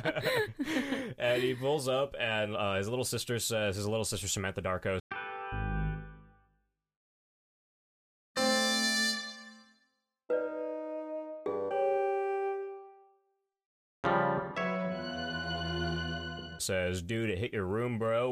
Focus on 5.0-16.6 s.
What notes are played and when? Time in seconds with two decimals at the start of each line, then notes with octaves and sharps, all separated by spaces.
5.12 G4 A4 B4
5.52 G#1
8.37 A3 C4 D5
10.30 D#4 B4 D5
11.46 G2 G#4
11.71 G4 C#5
14.04 C#3 F3 G3
14.56 F#3 B4 C#5 E5
14.90 E2 F4 F#6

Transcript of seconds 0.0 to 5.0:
and he pulls up, and uh, his little sister says, his little sister Samantha Darko